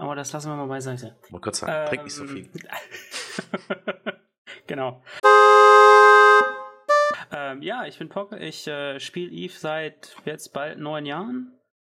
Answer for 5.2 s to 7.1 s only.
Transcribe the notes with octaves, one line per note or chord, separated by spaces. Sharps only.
G#4 C5
D5